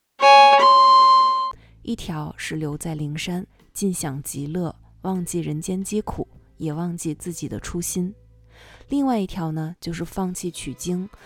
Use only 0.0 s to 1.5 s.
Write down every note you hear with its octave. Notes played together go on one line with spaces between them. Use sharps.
C#5 G#5
C6